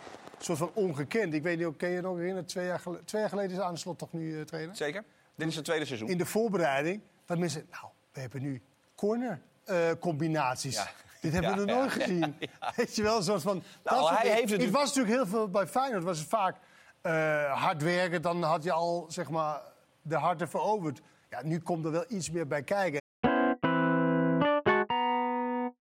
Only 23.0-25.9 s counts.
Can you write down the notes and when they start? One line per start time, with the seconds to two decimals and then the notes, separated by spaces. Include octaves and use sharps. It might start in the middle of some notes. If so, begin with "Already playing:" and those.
23.24 B3 C#4 E4 C5
23.64 E3 C4 B4
24.41 D4 D5
24.66 G#3 F#4 F#5 A5 C#6
24.90 B3 A#5